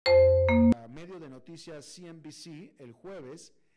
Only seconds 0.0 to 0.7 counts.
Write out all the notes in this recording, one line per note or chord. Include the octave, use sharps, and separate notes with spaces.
F2 C5
A#3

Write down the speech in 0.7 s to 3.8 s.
medio de noticias CNBC el jueves,